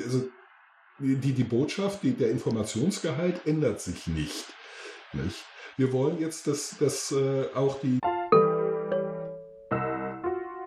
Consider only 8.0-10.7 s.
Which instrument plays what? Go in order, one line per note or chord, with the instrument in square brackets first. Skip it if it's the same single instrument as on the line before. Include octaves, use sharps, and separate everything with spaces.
[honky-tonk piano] F4 F5 A5
[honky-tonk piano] E3 G3 [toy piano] A4
[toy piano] C#5
[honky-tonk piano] C2 D#5 E6
F4 F#4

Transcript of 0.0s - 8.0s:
also die, die Botschaft, die, der Informationsgehalt ändert sich nicht. nicht? Wir wollen jetzt, dass, dass äh, auch die,